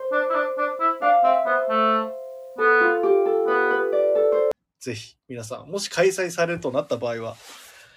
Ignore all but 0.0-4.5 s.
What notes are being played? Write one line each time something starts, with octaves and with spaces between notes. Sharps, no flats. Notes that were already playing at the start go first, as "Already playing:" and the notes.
Already playing: C5
D4
E4
D4
D4
E4
D4 F5
C4 E5
B3 C5
A3
B3 A4
F4
G4
A4
B3 B4
B4
D5
A4
C5